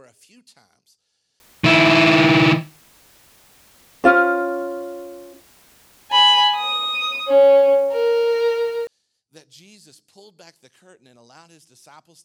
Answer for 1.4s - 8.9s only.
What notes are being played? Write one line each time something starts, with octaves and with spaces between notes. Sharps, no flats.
D#3 E4
C#4 F4 C5
G#5 B5
D#6
C#4
A#4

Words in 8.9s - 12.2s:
that Jesus pulled back the curtain and allowed his disciples